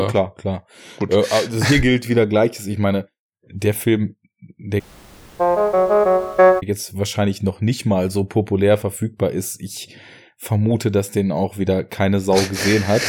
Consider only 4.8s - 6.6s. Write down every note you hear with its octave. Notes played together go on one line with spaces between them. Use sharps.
F3
G#3
F#3
G#3
F#3
F#3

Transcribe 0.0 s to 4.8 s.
Ja, klar, klar. Gut. Äh, also hier gilt wieder Gleiches. Ich meine, der Film, der